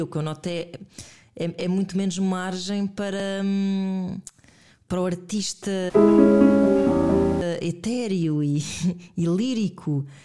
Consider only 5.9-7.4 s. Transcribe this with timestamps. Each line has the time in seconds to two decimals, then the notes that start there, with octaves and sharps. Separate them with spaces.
5.94 G#3 E4
6.18 C#4
6.41 C#4
6.63 G3
6.86 E2
7.09 G3